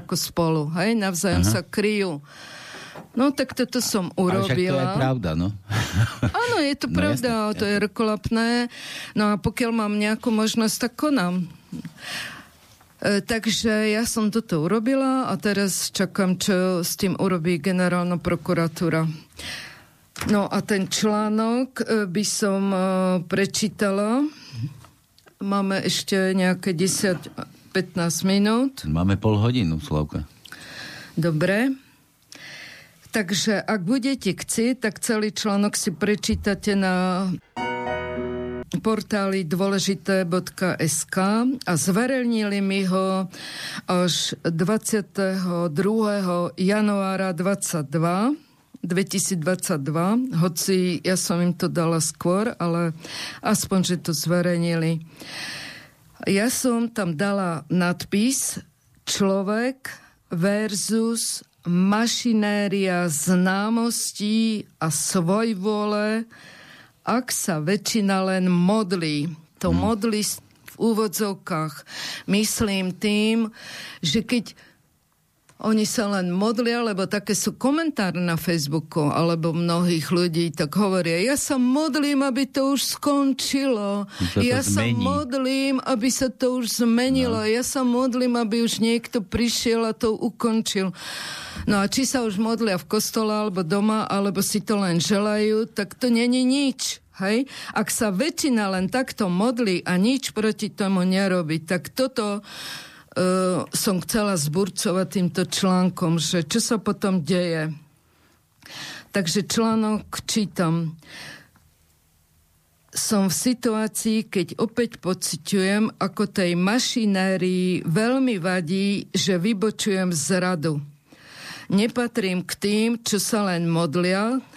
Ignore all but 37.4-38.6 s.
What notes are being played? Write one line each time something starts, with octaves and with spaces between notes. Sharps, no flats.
B2 F#3 B3 F#5 A#5
E2 D#5 F#5
B2 F#3 B3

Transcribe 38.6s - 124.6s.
portáli dôležité.sk a zverejnili mi ho až 22. januára 22 2022, hoci ja som im to dala skôr, ale aspoň, že to zverejnili. Ja som tam dala nadpis Človek versus mašinéria známostí a svojvole, ak sa väčšina len modlí. To hmm. modlí v úvodzovkách. Myslím tým, že keď oni sa len modlia, lebo také sú komentáre na Facebooku alebo mnohých ľudí, tak hovoria, ja sa modlím, aby to už skončilo. To ja sa modlím, aby sa to už zmenilo. No. Ja sa modlím, aby už niekto prišiel a to ukončil. No a či sa už modlia v kostole alebo doma, alebo si to len želajú, tak to není nič. Hej? Ak sa väčšina len takto modlí a nič proti tomu nerobí, tak toto som chcela zburcovať týmto článkom, že čo sa potom deje. Takže článok čítam. Som v situácii, keď opäť pociťujem, ako tej mašinérii veľmi vadí, že vybočujem z radu. Nepatrím k tým, čo sa len modlia,